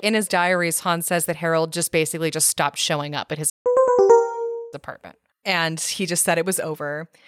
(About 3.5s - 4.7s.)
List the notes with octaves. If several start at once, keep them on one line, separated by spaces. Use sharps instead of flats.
B4
C5
B4
G4
A#4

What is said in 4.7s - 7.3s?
apartment. And he just said it was over.